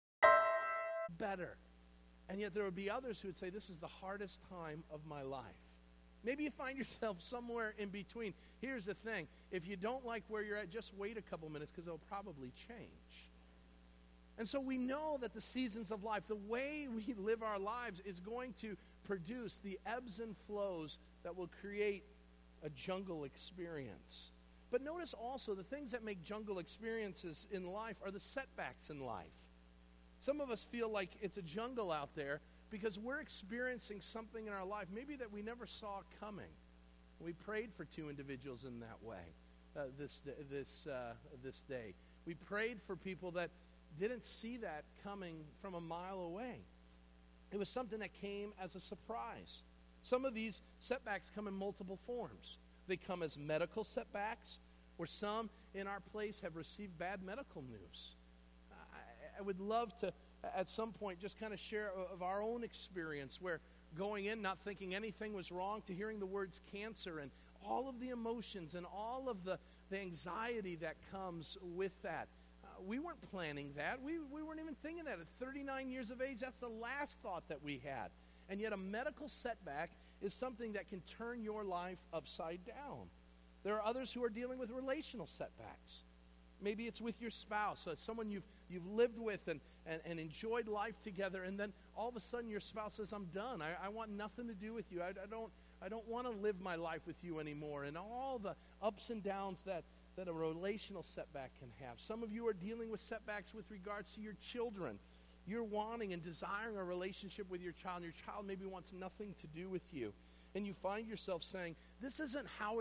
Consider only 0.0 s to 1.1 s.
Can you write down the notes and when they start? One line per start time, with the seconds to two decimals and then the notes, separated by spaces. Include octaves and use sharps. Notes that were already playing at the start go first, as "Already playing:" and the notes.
0.23 E5 C6 E6 G6 A#6 B6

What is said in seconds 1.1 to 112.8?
better. And yet there would be others who would say, This is the hardest time of my life. Maybe you find yourself somewhere in between. Here's the thing if you don't like where you're at, just wait a couple minutes because it'll probably change. And so we know that the seasons of life, the way we live our lives, is going to produce the ebbs and flows that will create a jungle experience. But notice also the things that make jungle experiences in life are the setbacks in life. Some of us feel like it's a jungle out there because we're experiencing something in our life maybe that we never saw coming. We prayed for two individuals in that way uh, this, this, uh, this day. We prayed for people that didn't see that coming from a mile away. It was something that came as a surprise. Some of these setbacks come in multiple forms. They come as medical setbacks, where some in our place have received bad medical news. I, would love to, at some point, just kind of share of our own experience where going in, not thinking anything was wrong, to hearing the words cancer and all of the emotions and all of the, the anxiety that comes with that uh, we weren't planning that. We, we weren't even thinking that. At 39 years of age, that's the last thought that we had. And yet, a medical setback is something that can turn your life upside down. There are others who are dealing with relational setbacks. Maybe it's with your spouse, so someone you've, you've lived with and, and, and enjoyed life together, and then all of a sudden your spouse says, I'm done. I, I want nothing to do with you. I, I don't, I don't want to live my life with you anymore. And all the ups and downs that, that a relational setback can have. Some of you are dealing with setbacks with regards to your children. You're wanting and desiring a relationship with your child, and your child maybe wants nothing to do with you. And you find yourself saying, This isn't how